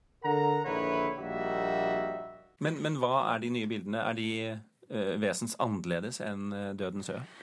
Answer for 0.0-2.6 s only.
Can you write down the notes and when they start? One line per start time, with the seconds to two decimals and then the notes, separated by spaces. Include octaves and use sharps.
0.24 D3 A#4 F#5 A#5
0.65 A#1 D3 D#3 E4 B4 C#5
1.19 A#1 G3 A#3 D#4 F#4 E5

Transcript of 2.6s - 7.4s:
Men, men hva er de nye bildene? Er de uh, vesens annerledes enn uh, Dødens ø?